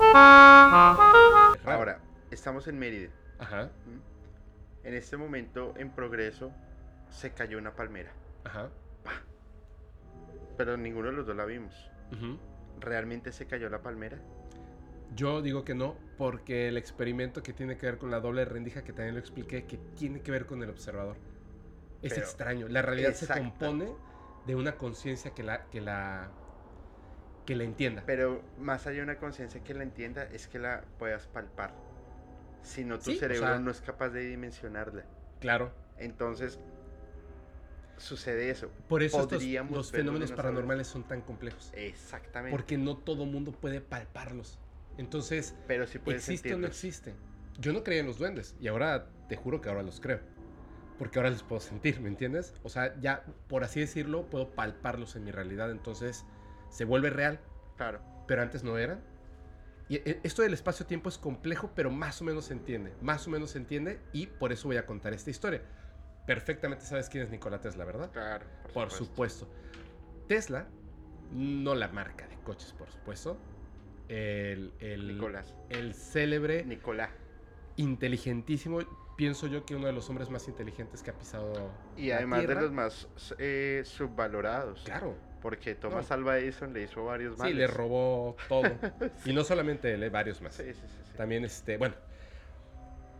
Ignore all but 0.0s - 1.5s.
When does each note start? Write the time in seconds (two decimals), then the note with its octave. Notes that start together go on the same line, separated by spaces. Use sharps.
0.01 A4
0.14 C#4
0.73 F3
0.99 G#4
1.13 A#4
1.34 G#4